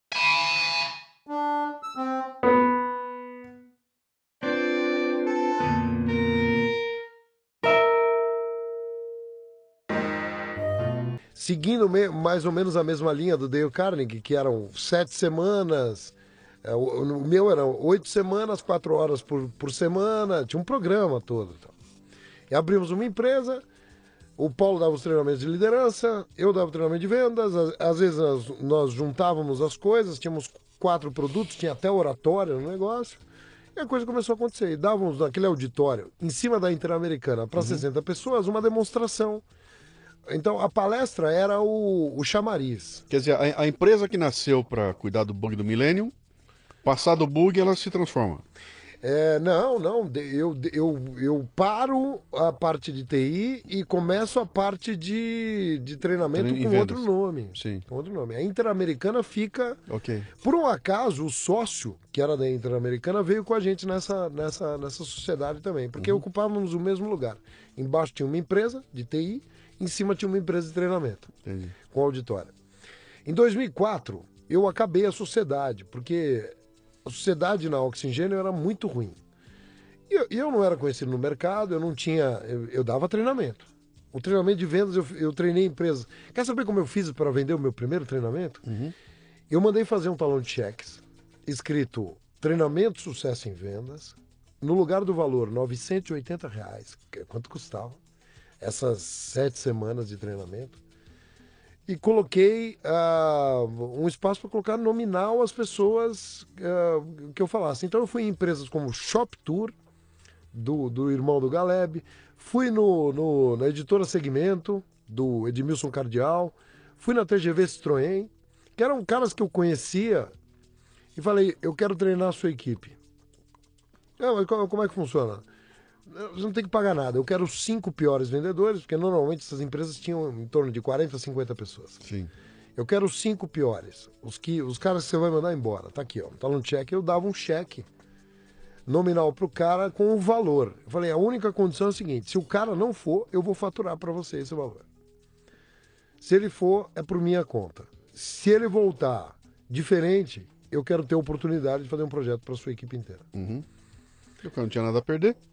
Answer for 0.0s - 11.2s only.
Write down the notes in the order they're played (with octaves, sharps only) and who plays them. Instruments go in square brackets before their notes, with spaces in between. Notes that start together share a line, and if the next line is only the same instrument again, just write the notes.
[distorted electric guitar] G#5 B5
[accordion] D4
E6
C4
[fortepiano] B3
[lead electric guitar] C4 [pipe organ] D4 F4 B4 [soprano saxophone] D5
[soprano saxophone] A4
[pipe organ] F2 D3 [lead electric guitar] A#2 B3
[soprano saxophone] A#4
[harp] A#4 E5
[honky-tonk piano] F2 G#2 D#3
[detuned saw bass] G2 [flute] D#5
[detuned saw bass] B2 [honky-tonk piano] A3 F4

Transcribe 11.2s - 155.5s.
seguindo me- mais ou menos a mesma linha do Dale Carnegie, que eram sete semanas. eh, o, meu eram oito semanas, quatro horas por, por semana, tinha um programa todo. e tal. E abrimos uma empresa, o Paulo dava os treinamentos de liderança, eu dava o treinamento de vendas, às, às vezes nós, nós juntávamos as coisas, tínhamos quatro produtos, tinha até oratório no negócio, e a coisa começou a acontecer. E dávamos naquele auditório, em cima da Interamericana, para 60 pessoas, uma demonstração. Então a palestra era o, o chamariz. Quer dizer, a, a empresa que nasceu para cuidar do bug do Millennium, passado o bug, ela se transforma. É, não, não, eu, eu, eu paro a parte de TI e começo a parte de, de treinamento Treino em com vendas. outro nome. Sim. Com outro nome. A Interamericana fica. Ok. Por um acaso, o sócio, que era da Interamericana, veio com a gente nessa, nessa, nessa sociedade também, porque Uhum. ocupávamos o mesmo lugar. Embaixo tinha uma empresa de TI, em cima tinha uma empresa de treinamento Entendi. com auditório. Em 2004, eu acabei a sociedade, porque a sociedade na Oxigênio era muito ruim. E eu, eu não era conhecido no mercado, eu não tinha. Eu, eu dava treinamento. O treinamento de vendas, eu, eu treinei empresas. Quer saber como eu fiz para vender o meu primeiro treinamento? Eu mandei fazer um talão de cheques, escrito treinamento sucesso em vendas, no lugar do valor 980 reais, que é quanto custava, essas sete semanas de treinamento e coloquei ah, um espaço para colocar nominal as pessoas ah, que eu falasse. Então eu fui em empresas como Shop Tour, do, do irmão do Galeb, fui no, no- na editora Segmento, do Edmilson Cardial, fui na TGV Citroën, que eram caras que eu conhecia, e falei, eu quero treinar a sua equipe. "Ah, mas como é que funciona? Você não tem que pagar nada. Eu quero os cinco piores vendedores, porque normalmente essas empresas tinham em torno de 40 a 50 pessoas. Sim. Eu quero os cinco piores. Os, que, os caras que você vai mandar embora. Tá aqui, ó. Tá no cheque. Eu dava um cheque nominal pro cara com o valor. Eu falei, a única condição é a seguinte: se o cara não for, eu vou faturar para você esse valor. Se ele for, é por minha conta. Se ele voltar diferente, eu quero ter a oportunidade de fazer um projeto para sua equipe inteira. Uhum. Eu não tinha nada a perder.